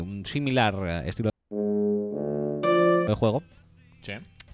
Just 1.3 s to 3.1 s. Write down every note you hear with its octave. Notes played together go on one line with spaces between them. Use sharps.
G#2
D2
F3 D5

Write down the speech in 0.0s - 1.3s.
un similar eh, estilo